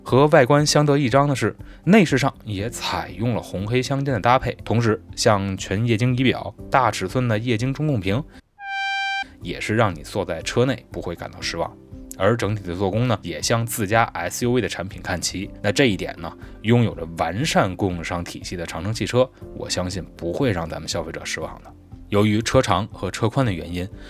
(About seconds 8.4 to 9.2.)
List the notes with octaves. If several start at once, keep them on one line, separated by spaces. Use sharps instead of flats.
G5